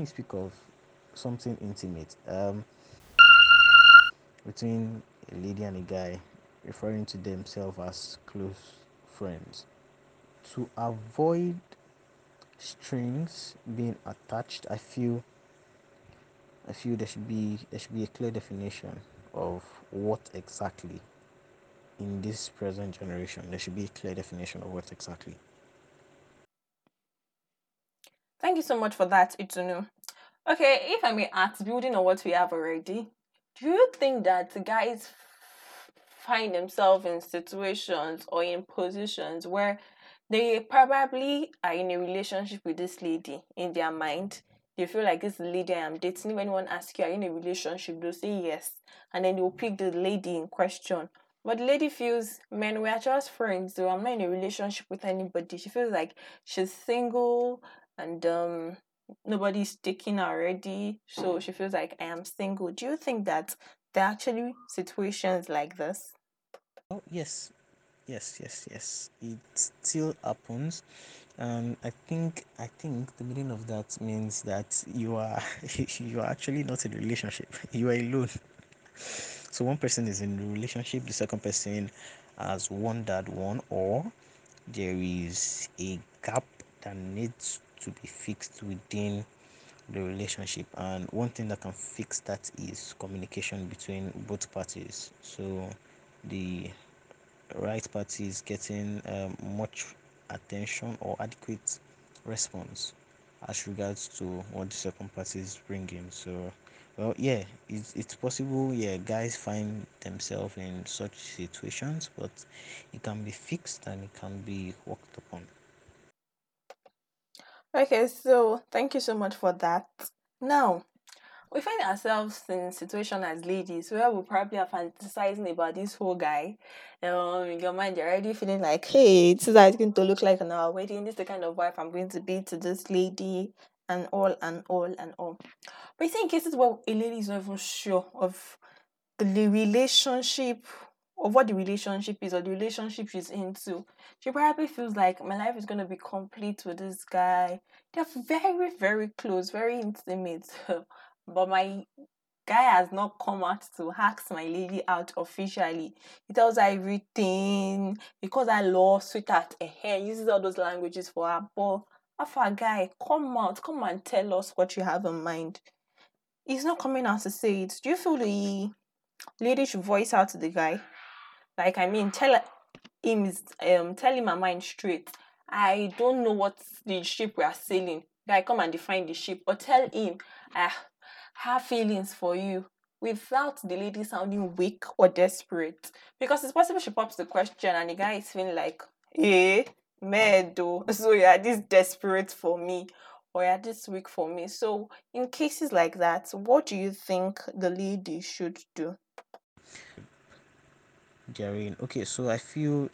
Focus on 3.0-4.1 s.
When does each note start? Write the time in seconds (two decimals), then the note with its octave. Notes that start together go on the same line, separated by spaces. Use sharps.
3.19 F6